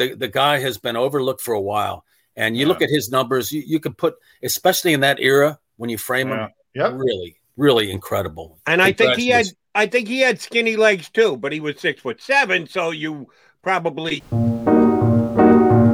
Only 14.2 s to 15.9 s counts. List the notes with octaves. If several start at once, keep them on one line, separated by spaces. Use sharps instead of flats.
A#2
G3 A#3 D#4 F#4
A#2
G3 A#3 D#4 F#4
A#2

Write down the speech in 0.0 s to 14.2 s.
The the guy has been overlooked for a while and you yeah. look at his numbers, you, you could put, especially in that era when you frame yeah. him, yep. really, really incredible. And I think he had, I think he had skinny legs too, but he was six foot seven, so you probably